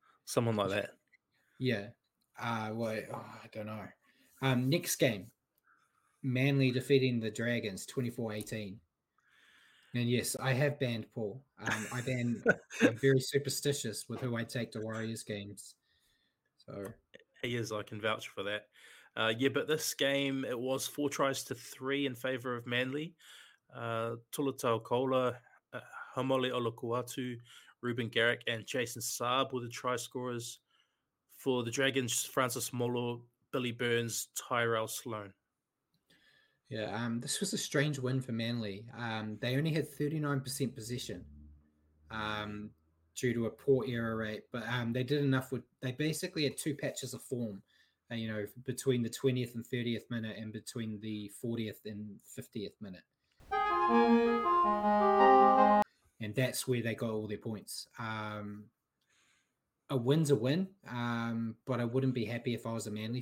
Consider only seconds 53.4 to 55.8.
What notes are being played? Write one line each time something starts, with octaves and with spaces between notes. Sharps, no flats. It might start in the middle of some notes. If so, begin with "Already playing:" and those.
G#4 G5
G#5
F4
G#5
A#3
G#5
A#3
G#4
F4
G#3
G#3
G4
C4 A#5
G#3
G#3 C5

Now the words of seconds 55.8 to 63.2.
And that's where they got all their points. Um, a win's a win, um, but I wouldn't be happy if I was a Manly